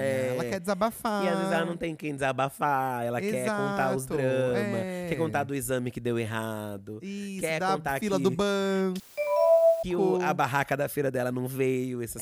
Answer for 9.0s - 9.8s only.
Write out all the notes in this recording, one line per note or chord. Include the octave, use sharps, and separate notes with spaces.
D5
B5
E5